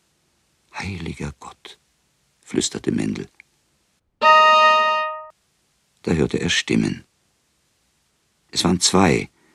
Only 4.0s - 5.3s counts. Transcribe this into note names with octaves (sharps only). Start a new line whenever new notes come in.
D#5 A#5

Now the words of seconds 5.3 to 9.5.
Da hörte er Stimmen. Es waren zwei,